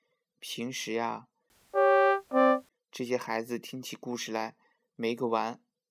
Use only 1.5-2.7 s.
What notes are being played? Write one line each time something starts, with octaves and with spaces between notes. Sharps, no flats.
G4 C#5
C4 D5